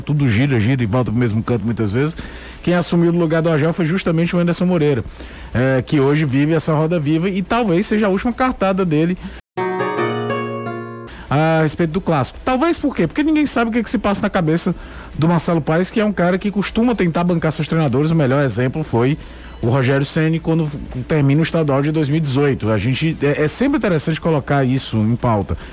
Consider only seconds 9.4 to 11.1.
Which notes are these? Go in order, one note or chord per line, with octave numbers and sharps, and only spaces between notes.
F#3 D#4
D#4 G#4 C#5 D5
A#2 D5 D#5 F#5
C#5
F4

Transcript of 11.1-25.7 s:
a respeito do clássico. Talvez por quê? Porque ninguém sabe o que, que se passa na cabeça do Marcelo Paes, que é um cara que costuma tentar bancar seus treinadores. O melhor exemplo foi o Rogério Ceni quando termina o estadual de 2018. A gente é, é sempre interessante colocar isso em pauta.